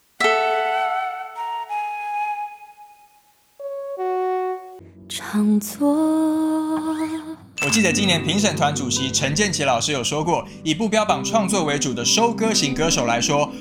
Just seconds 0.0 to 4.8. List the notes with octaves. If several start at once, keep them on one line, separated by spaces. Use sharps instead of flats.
A4 E5 F#5
A#5
G#5
C#5
F#4